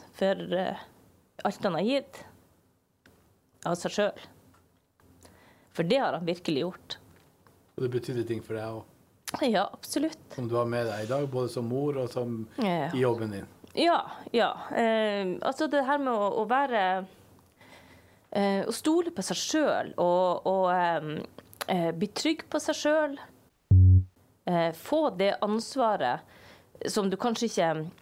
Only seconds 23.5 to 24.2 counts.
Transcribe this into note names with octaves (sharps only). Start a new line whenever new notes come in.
F#2